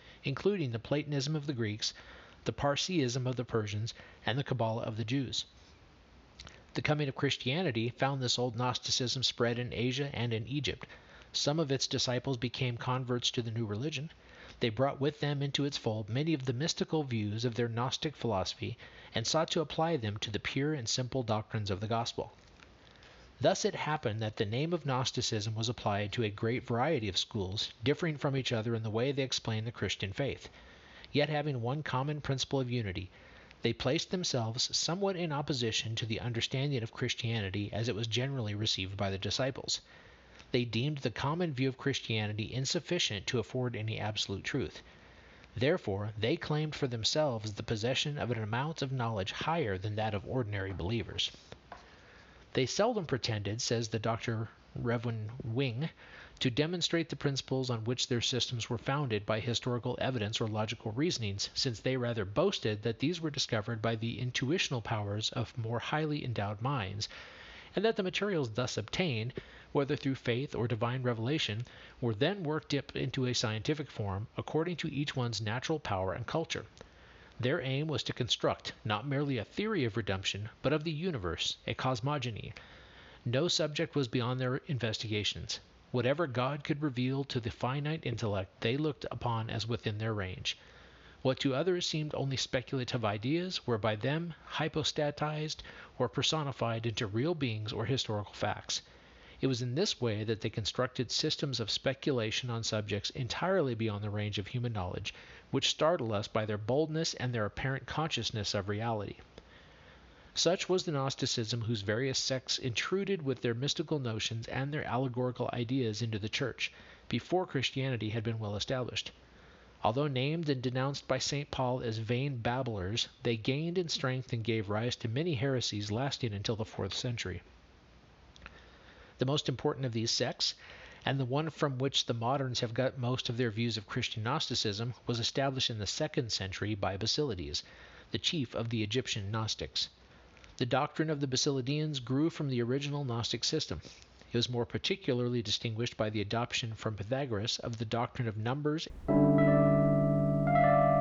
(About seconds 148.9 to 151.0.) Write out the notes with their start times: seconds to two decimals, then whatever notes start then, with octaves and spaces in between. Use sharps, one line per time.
149.08 D3 G3 C#4 E4 E5
149.38 E5
149.48 D5
150.47 F5
150.55 E5
150.64 D5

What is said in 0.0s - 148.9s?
including the Platonism of the Greeks, the Parsiism of the Persians, and the Kabbalah of the Jews. The coming of Christianity found this old Gnosticism spread in Asia and in Egypt. Some of its disciples became converts to the new religion. They brought with them into its fold many of the mystical views of their Gnostic philosophy and sought to apply them to the pure and simple doctrines of the gospel. Thus it happened that the name of Gnosticism was applied to a great variety of schools, differing from each other in the way they explained the Christian faith, yet having one common principle of unity. They placed themselves somewhat in opposition to the understanding of Christianity as it was generally received by the disciples. They deemed the common view of Christianity insufficient to afford any absolute truth. Therefore, they claimed for themselves the possession of an amount of knowledge higher than that of ordinary believers. They seldom pretended, says the Dr. Reverend Wing, to demonstrate the principles on which their systems were founded by historical evidence or logical reasonings, since they rather boasted that these were discovered by the intuitional powers of more highly endowed minds, and that the materials thus obtained, whether through faith or divine revelation, were then worked up into a scientific form according to each one's natural power and culture. Their aim was to construct not merely a theory of redemption, but of the universe, a cosmogony. No subject was beyond their investigations. Whatever God could reveal to the finite intellect they looked upon as within their range. What to others seemed only speculative ideas were by them hypostatized or personified into real beings or historical facts. It was in this way that they constructed systems of speculation on subjects entirely beyond the range of human knowledge, which startle us by their boldness and their apparent consciousness of reality. Such was the Gnosticism whose various sects intruded with their mystical notions and their allegorical ideas into the Church, before Christianity had been well established. Although named and denounced by St. Paul as vain babblers, they gained in strength and gave rise to many heresies lasting until the fourth century. The most important of these sects, and the one from which the moderns have got most of their views of Christian Gnosticism, was established in the second century by Basilides, the chief of the Egyptian Gnostics. The doctrine of the Basilidians grew from the original Gnostic system. It was more particularly distinguished by the adoption from Pythagoras of the doctrine of numbers